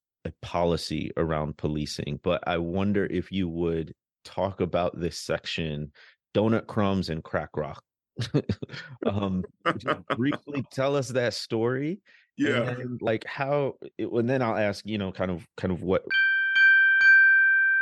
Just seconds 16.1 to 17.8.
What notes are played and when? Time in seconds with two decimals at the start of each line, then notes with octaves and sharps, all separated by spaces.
16.11 G6 D7 G7
16.56 G6 D7 G7
17.01 G6 D7 G7